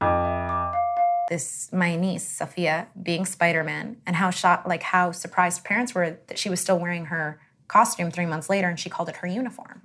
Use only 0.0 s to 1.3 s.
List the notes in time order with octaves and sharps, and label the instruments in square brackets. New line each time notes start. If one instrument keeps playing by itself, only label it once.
[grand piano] F2 [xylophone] D6
[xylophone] E5
D6
F5
F5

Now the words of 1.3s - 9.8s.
this my niece sophia being spider-man and how shocked like how surprised parents were that she was still wearing her costume three months later and she called it her uniform.